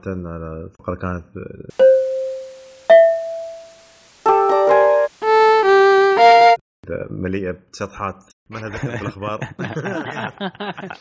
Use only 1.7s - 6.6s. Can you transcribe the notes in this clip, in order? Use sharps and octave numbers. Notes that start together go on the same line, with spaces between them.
C5
E5
G4 A4
D5 A#5
A#4 C5 G#5
A4
G4
A#4 F5